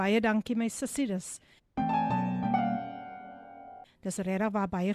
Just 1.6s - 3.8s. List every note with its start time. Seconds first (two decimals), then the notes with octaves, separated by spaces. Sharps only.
1.77 E3 A3 C4 G5
1.89 A5
1.93 G#5
2.10 B2 F#3 B3 A5
2.43 B2 G3 A#3 G5
2.54 F5 F#5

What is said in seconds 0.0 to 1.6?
Baie dankie my sussie. Dis